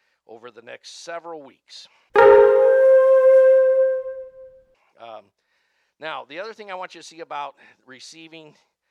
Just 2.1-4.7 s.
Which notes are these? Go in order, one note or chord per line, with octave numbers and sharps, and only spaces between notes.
G#4 A#4 C5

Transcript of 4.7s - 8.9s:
Um, now, the other thing I want you to see about receiving